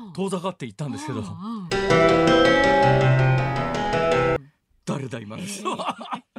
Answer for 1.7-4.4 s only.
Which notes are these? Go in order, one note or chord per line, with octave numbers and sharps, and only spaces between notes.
G3
E3
F2
C4
C#4
G3
C3
C3
F3
C#3
E2
G#3
E3
C3